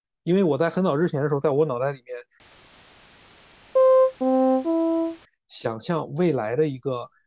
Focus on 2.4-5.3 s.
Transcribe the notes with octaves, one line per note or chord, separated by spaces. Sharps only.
C5
C4
E4